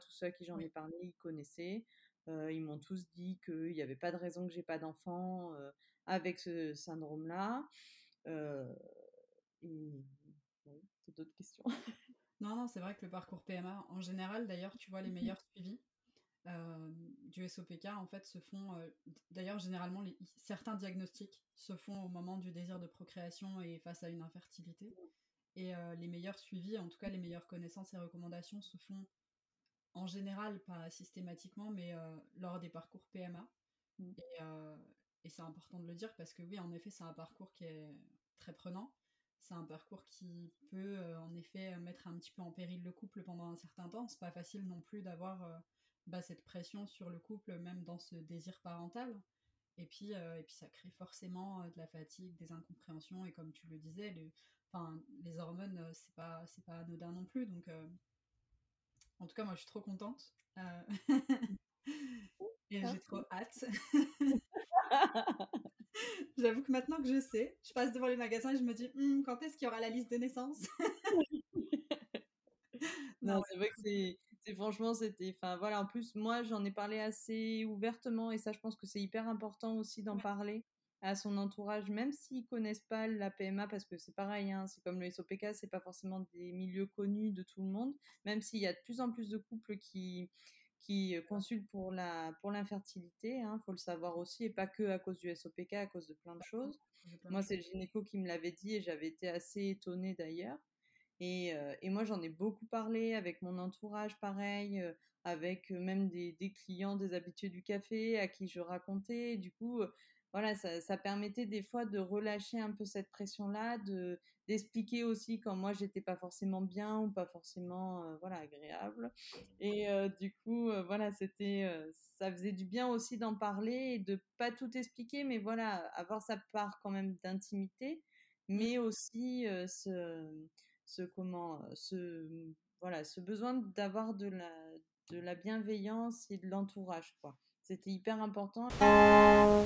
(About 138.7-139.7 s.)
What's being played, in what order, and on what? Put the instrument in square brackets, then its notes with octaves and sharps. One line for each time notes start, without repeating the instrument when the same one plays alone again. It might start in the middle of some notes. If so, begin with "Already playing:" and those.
[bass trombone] G#3 [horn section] C#4 A5 C6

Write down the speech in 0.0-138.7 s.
tous ceux à qui j'en ai parlé, ils connaissaient. ils m'ont tous dit qu'il n'y avait pas de raison que j'ai pas d'enfant avec ce syndrome-là. et d'autres questions. Non, non, c'est vrai que le parcours PMA, en général, d'ailleurs, tu vois, les meilleurs suivis du SOPK, en fait, se font. d'ailleurs, généralement, certains diagnostics se font au moment du désir de procréation et face à une infertilité. Et les meilleurs suivis, en tout cas, les meilleures connaissances et recommandations se font en général, pas systématiquement, mais lors des parcours PMA. Et, et c'est important de le dire parce que, oui, en effet, c'est un parcours qui est très prenant c'est un parcours qui peut euh, en effet mettre un petit peu en péril le couple pendant un certain temps. C'est pas facile non plus d'avoir euh, bah, cette pression sur le couple, même dans ce désir parental. Et puis, euh, et puis ça crée forcément de la fatigue, des incompréhensions. Et comme tu le disais, les, les hormones, c'est pas, c'est pas anodin non plus. Donc, en tout cas, moi, je suis trop contente. et j'ai trop hâte. J'avoue que maintenant que je sais, je passe devant les magasins et je me dis «Hum, quand est-ce qu'il y aura la liste de naissance? Non, c'est vrai que c'est, franchement, c'était. Enfin, voilà, en plus, moi, j'en ai parlé assez ouvertement et ça, je pense que c'est hyper important aussi d'en parler à son entourage, même s'ils connaissent pas la PMA, parce que c'est pareil, hein, c'est comme le SOPK, c'est pas forcément des milieux connus de tout le monde, même s'il y a de plus en plus de couples qui, qui consultent pour la pour l'infertilité, il hein, faut le savoir aussi, et pas que à cause du SOPK, à cause de plein de choses. Moi, c'est le gynéco qui me l'avait dit et j'avais été assez étonnée d'ailleurs. Et, et, moi, j'en ai beaucoup parlé avec mon entourage, pareil, avec même des, des, clients, des habitués du café à qui je racontais. du coup, voilà, ça, permettait des fois de relâcher un peu cette pression-là, de d'expliquer aussi quand moi j'étais pas forcément bien ou pas forcément euh, voilà agréable. Et euh, du coup, euh, voilà, c'était, ça faisait du bien aussi d'en parler et de pas tout expliquer, mais voilà, avoir sa part quand même d'intimité, mais aussi ce, ce comment, ce voilà, ce besoin d'avoir de la de la bienveillance et de l'entourage, quoi c'était hyper important